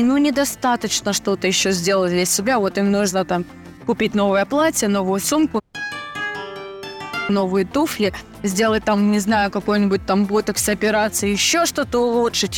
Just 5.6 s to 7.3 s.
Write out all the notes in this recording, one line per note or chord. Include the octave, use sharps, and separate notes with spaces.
G#5
D5
G#4
G3
G5
A5
G4
F5